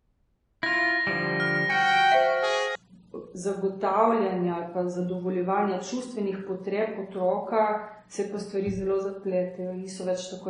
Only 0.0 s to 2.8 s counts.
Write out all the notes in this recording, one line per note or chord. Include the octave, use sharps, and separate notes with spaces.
E4 F4 A#6
D3 F3 G3
F6
F#4 G5 C#7
C5 E5
G#4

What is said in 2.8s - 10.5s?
zagotavljanja ali pa zadovoljevanja čustvenih potreb otroka, se pa stvari zelo zapletejo niso več tako